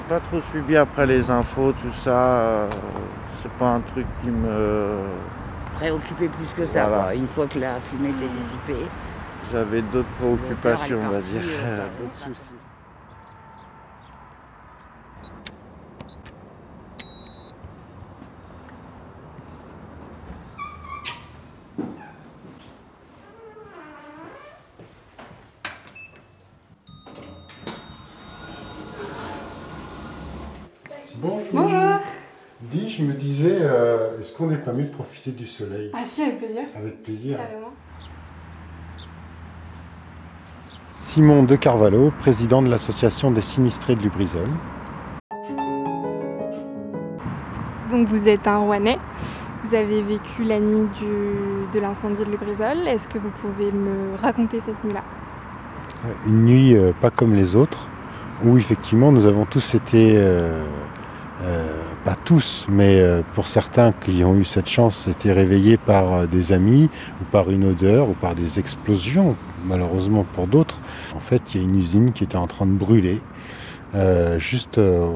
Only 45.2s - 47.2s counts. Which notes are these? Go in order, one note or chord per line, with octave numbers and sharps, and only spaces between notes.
G#3 A5
C#4
A5
C#3
E3 G#5
G#3 B4
C#4 C#5
A3 D#5
C#4
G#2
E3 B4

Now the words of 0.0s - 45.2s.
pas trop suivi après les infos, tout ça. Euh, c'est pas un truc qui me. Préoccupé plus que ça, voilà. une fois que la fumée était dissipée. J'avais d'autres préoccupations, on va dire, euh, d'autres soucis. Bonjour. Dis, je me disais, euh, est-ce qu'on n'est pas mieux de profiter du soleil Ah si, avec plaisir. Avec plaisir. Simon De Carvalho, président de l'association des sinistrés de Lubrizol.